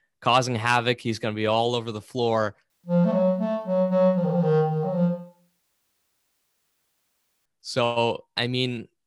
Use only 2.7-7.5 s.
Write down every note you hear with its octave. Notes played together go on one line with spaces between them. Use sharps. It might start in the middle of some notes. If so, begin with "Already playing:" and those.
F3
A3
F#3
A3
F#3
F#3
F3
D#3
F3
D#3
D#3
F#3
F3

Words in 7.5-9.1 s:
So, I mean,